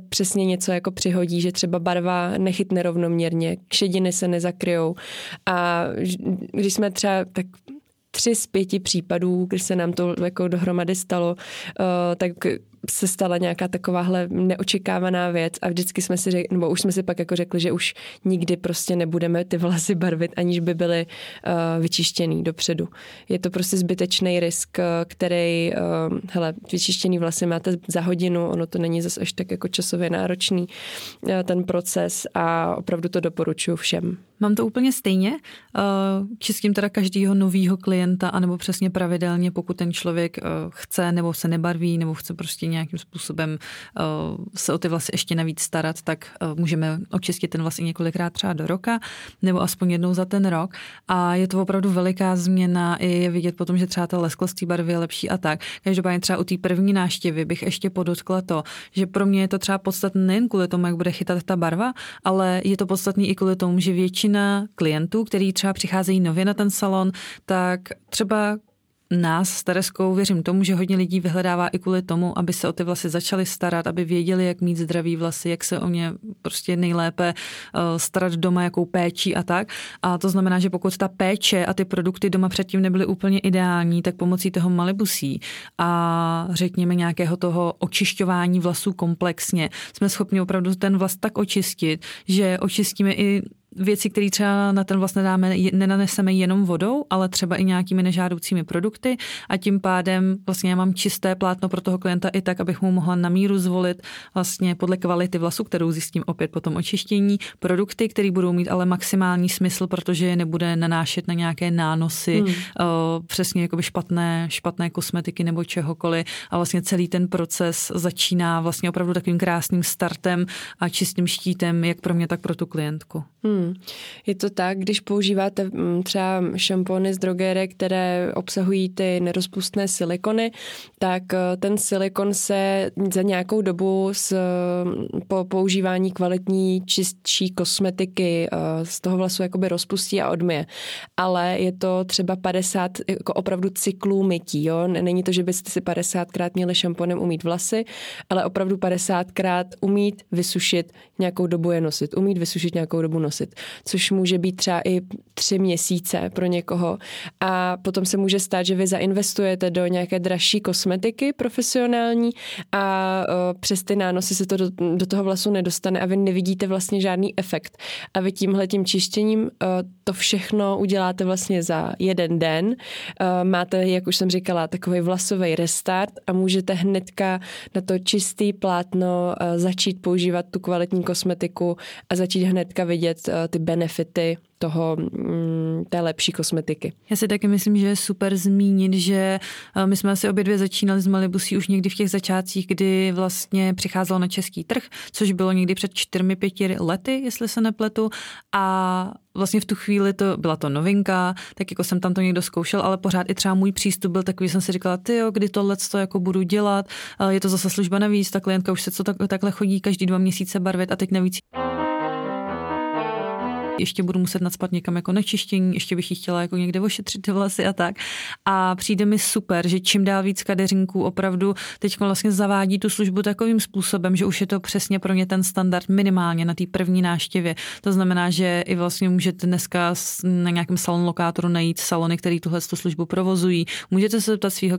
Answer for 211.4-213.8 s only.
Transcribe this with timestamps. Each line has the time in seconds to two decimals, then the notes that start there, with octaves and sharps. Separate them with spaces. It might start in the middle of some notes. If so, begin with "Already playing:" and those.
211.54 E2 C4
211.77 D#4
212.00 D#3 C4
212.23 G3
212.46 E2 B3
212.69 D#4
212.93 D#3 A3
213.17 G3
213.39 E2 B3
213.62 D#4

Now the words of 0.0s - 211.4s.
přesně něco jako přihodí, že třeba barva nechytne rovnoměrně, šediny se nezakryjou. A když jsme třeba tak tři z pěti případů, když se nám to jako dohromady stalo, uh, tak se stala nějaká takováhle neočekávaná věc a vždycky jsme si řekli, nebo už jsme si pak jako řekli, že už nikdy prostě nebudeme ty vlasy barvit, aniž by byly uh, vyčištěný dopředu. Je to prostě zbytečný risk, který, uh, hele, vyčištěný vlasy máte za hodinu, ono to není zase až tak jako časově náročný uh, ten proces a opravdu to doporučuji všem. Mám to úplně stejně. Čistím teda každého nového klienta, anebo přesně pravidelně, pokud ten člověk chce, nebo se nebarví, nebo chce prostě nějakým způsobem se o ty vlasy ještě navíc starat, tak můžeme očistit ten vlas i několikrát třeba do roka, nebo aspoň jednou za ten rok. A je to opravdu veliká změna, i je vidět potom, že třeba ta lesklost barvy je lepší a tak. Každopádně třeba u té první náštěvy bych ještě podotkla to, že pro mě je to třeba podstatné nejen kvůli tomu, jak bude chytat ta barva, ale je to podstatné i kvůli tomu, že většina klientů, který třeba přicházejí nově na ten salon, tak třeba nás s Tereskou věřím tomu, že hodně lidí vyhledává i kvůli tomu, aby se o ty vlasy začali starat, aby věděli, jak mít zdravý vlasy, jak se o ně prostě nejlépe uh, starat doma, jakou péčí a tak. A to znamená, že pokud ta péče a ty produkty doma předtím nebyly úplně ideální, tak pomocí toho malibusí a řekněme nějakého toho očišťování vlasů komplexně jsme schopni opravdu ten vlas tak očistit, že očistíme i věci, které třeba na ten vlastně dáme, nenaneseme jenom vodou, ale třeba i nějakými nežádoucími produkty a tím pádem vlastně já mám čisté plátno pro toho klienta i tak, abych mu mohla na míru zvolit vlastně podle kvality vlasu, kterou zjistím opět po tom očištění, produkty, které budou mít ale maximální smysl, protože je nebude nanášet na nějaké nánosy, hmm. přesně jakoby špatné, špatné kosmetiky nebo čehokoliv a vlastně celý ten proces začíná vlastně opravdu takovým krásným startem a čistým štítem, jak pro mě, tak pro tu klientku. Hmm. Je to tak, když používáte mm, třeba šampony z drogére, které obsahují ty nerozpustné silikony, tak eh, ten silikon se za nějakou dobu s, po používání kvalitní čistší kosmetiky eh, z toho vlasu jakoby rozpustí a odmije. Ale je to třeba 50 jako opravdu cyklů mytí. Jo? Není to, že byste si 50krát měli šamponem umít vlasy, ale opravdu 50krát umít vysušit nějakou dobu je nosit, umít vysušit nějakou dobu nosit udržet, což může být třeba i tři měsíce pro někoho. A potom se může stát, že vy zainvestujete do nějaké dražší kosmetiky profesionální a přes ty nánosy se to do, do toho vlasu nedostane a vy nevidíte vlastně žádný efekt. A vy tímhle tím čištěním to všechno uděláte vlastně za jeden den. Máte, jak už jsem říkala, takový vlasový restart a můžete hnedka na to čistý plátno začít používat tu kvalitní kosmetiku a začít hnedka vidět ty benefity toho, mm, té lepší kosmetiky. Já si taky myslím, že je super zmínit, že my jsme asi obě dvě začínali s Malibusí už někdy v těch začátcích, kdy vlastně přicházelo na český trh, což bylo někdy před čtyřmi, pěti lety, jestli se nepletu. A vlastně v tu chvíli to byla to novinka, tak jako jsem tam to někdo zkoušel, ale pořád i třeba můj přístup byl takový, jsem si říkala, ty jo, kdy tohle to jako budu dělat, je to zase služba navíc, ta klientka už se co tak, takhle chodí každý dva měsíce barvit a teď navíc